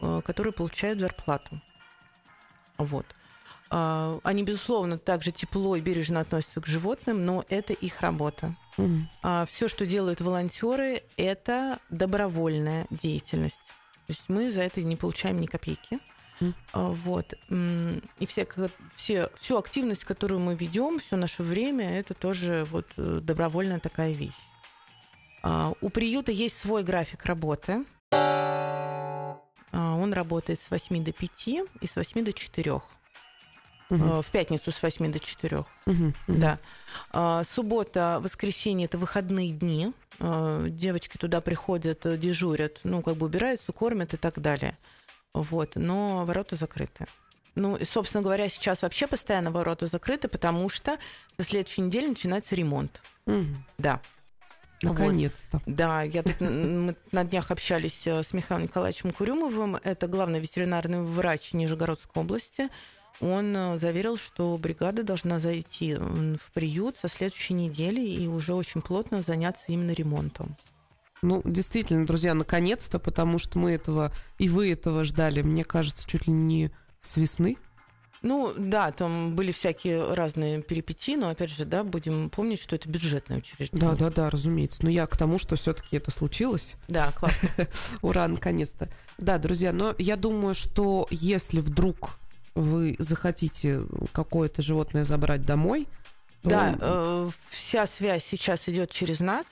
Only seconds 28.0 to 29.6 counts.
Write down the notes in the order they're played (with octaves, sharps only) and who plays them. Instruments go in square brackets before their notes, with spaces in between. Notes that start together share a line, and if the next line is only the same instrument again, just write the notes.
[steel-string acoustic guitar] D3 C#4 G4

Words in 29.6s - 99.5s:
А, он работает с 8 до 5 и с 8 до 4. Угу. В пятницу с 8 до 4. Угу, угу. Да. Суббота, воскресенье это выходные дни. Девочки туда приходят, дежурят, ну, как бы убираются, кормят и так далее. Вот. Но ворота закрыты. Ну, и, собственно говоря, сейчас вообще постоянно ворота закрыты, потому что на следующей неделе начинается ремонт. Угу. Да. Наконец-то. Вот. Да, я тут, мы на днях общались э, с Михаилом Николаевичем Курюмовым, это главный ветеринарный врач Нижегородской области. Он э, заверил, что бригада должна зайти в приют со следующей недели и уже очень плотно заняться именно ремонтом. Ну, действительно, друзья, наконец-то, потому что мы этого, и вы этого ждали, мне кажется, чуть ли не с весны? Ну, да, там были всякие разные перипетии, но, опять же, да, будем помнить, что это бюджетное учреждение. Да, да, да, разумеется. Но я к тому, что все-таки это случилось. Да, классно. Ура, наконец-то. Да, друзья, но я думаю, что если вдруг вы захотите какое-то животное забрать домой, да, э, вся связь сейчас идет через нас.